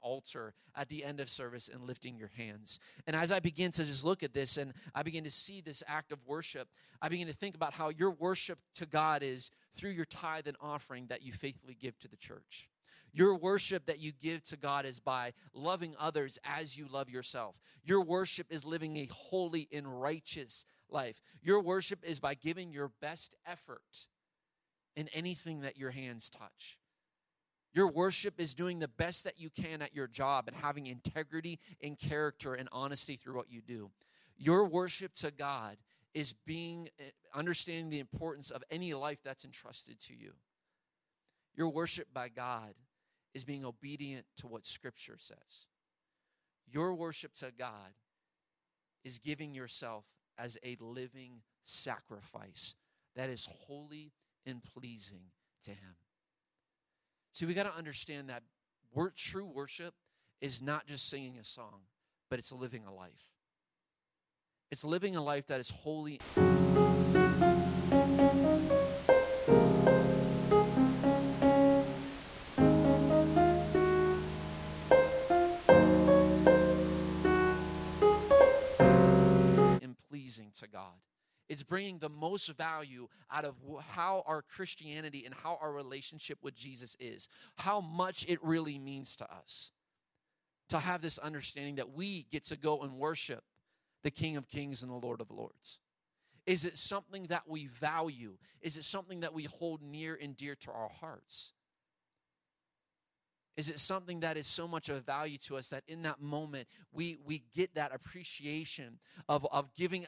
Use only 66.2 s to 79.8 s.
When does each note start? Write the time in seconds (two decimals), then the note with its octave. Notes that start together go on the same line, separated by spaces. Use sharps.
66.37 F2 C#3 F#3 F#4
66.76 G#4
67.15 F#4
67.41 F4
67.92 C#4
68.19 C#4
68.44 D#4
68.70 C#5
69.09 C5
69.48 C#2 C3 F3 G#3 A#4
69.87 C5
70.51 G#4
70.77 C4
71.03 C#4
71.42 C#4
72.58 D#2 D#3 G#3 C4
72.85 C#4
73.10 D#4
73.36 F4
73.75 F#4
74.91 C5
75.30 F4
75.69 D#2 D#3 F#3 C5
76.08 C#5
76.47 C5
77.25 F#4
78.02 G#4
78.31 C#5
78.41 C5
78.80 C#2 C3 F#3 C5
79.58 G#4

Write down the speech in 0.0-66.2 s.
altar at the end of service and lifting your hands. And as I begin to just look at this and I begin to see this act of worship, I begin to think about how your worship to God is through your tithe and offering that you faithfully give to the church. Your worship that you give to God is by loving others as you love yourself. Your worship is living a holy and righteous life. Your worship is by giving your best effort in anything that your hands touch. Your worship is doing the best that you can at your job and having integrity and character and honesty through what you do. Your worship to God is being eh, understanding the importance of any life that's entrusted to you. Your worship by God is being obedient to what scripture says. Your worship to God is giving yourself as a living sacrifice that is holy and pleasing to him. See, we got to understand that true worship is not just singing a song, but it's living a life. It's living a life that is holy